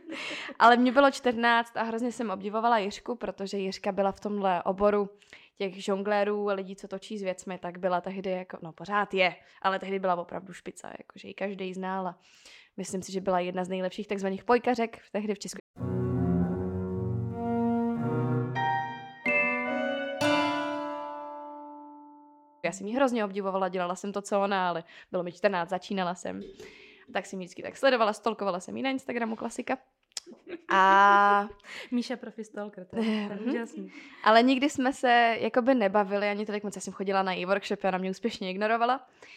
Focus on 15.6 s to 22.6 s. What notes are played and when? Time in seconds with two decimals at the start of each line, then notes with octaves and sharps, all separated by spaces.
15.77 F#2 B2
16.10 F2
16.45 F#2
16.90 A#2
17.34 A#3
18.00 B2 D#3
18.55 G5 A#5 A#6
19.26 B3 D5 C7 E7
19.66 C#4 D#5 F#5
20.21 D4 E4 F5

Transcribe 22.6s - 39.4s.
Já jsem ji hrozně obdivovala, dělala jsem to, co ona, ale bylo mi 14, začínala jsem tak jsem vždycky tak sledovala, stolkovala jsem ji na Instagramu, klasika. A... Míša profi stalker, to je mhm. úžasný. Ale nikdy jsme se jakoby nebavili ani tolik moc. Já jsem chodila na e-workshop, a na mě úspěšně ignorovala.